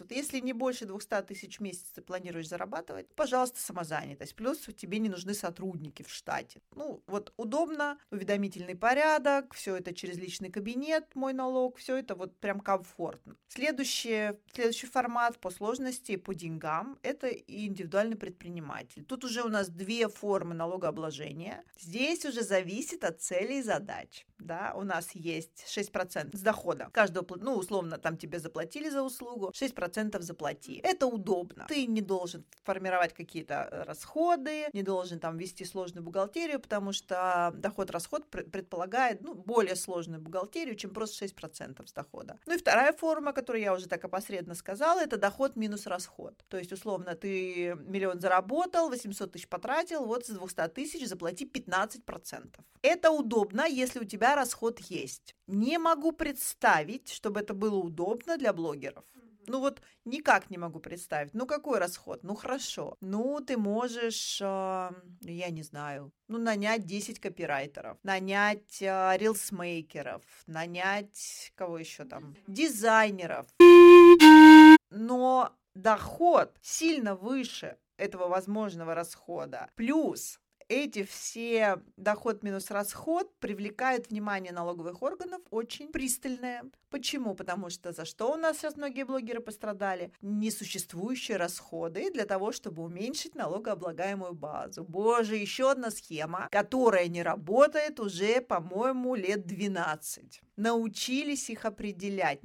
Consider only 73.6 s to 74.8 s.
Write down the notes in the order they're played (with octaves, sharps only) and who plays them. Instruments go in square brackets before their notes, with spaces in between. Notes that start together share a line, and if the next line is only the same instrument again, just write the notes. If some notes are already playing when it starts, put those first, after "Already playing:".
Already playing: [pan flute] F4
D#4